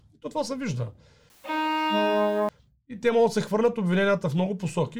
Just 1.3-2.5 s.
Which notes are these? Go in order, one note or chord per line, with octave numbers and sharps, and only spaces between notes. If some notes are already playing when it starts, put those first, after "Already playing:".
D#4
G#3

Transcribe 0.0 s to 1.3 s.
И то това се вижда.